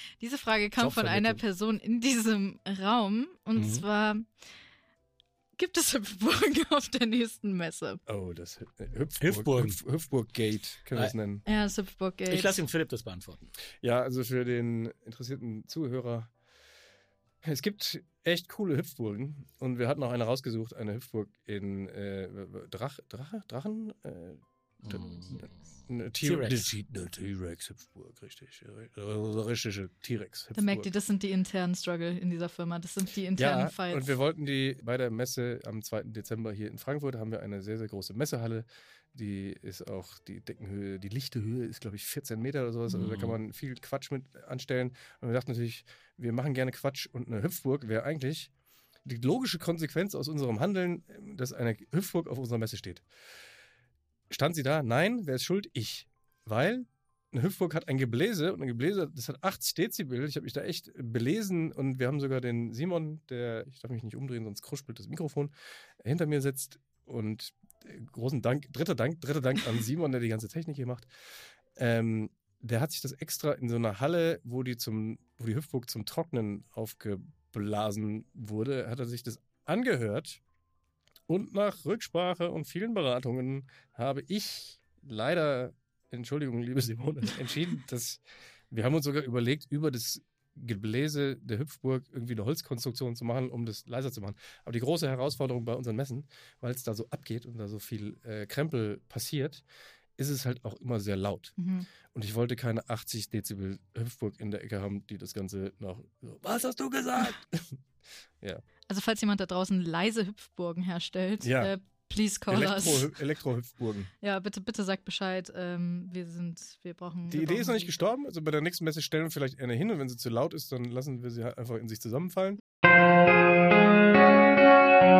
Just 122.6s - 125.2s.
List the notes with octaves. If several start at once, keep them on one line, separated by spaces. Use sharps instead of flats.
F3 C5
F3 G#4
G#3 G#4
C#4 F#4
C#4 F#4
F#3